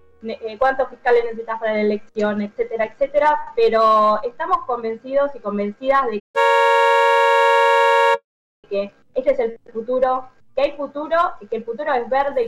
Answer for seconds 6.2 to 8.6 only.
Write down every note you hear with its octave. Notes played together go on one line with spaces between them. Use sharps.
A#4 C#5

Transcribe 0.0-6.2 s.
eh, cuántos fiscales necesitas para la elección, etcétera, etcétera, pero estamos convencidos y convencidas de